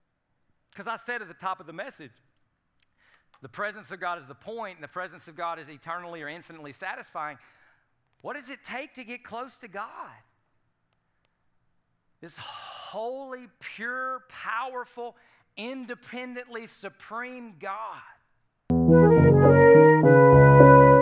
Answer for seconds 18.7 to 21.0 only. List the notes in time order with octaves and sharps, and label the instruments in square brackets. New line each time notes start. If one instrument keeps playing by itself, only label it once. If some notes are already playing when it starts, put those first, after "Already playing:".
Already playing: [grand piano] E2
[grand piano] E3 [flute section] B4
[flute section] G#4
A#4
[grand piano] F#1
[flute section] G#4
B4
[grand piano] C#4 [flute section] A#4
[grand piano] D#3
[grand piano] C#3 [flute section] B4
[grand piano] C#2
C#4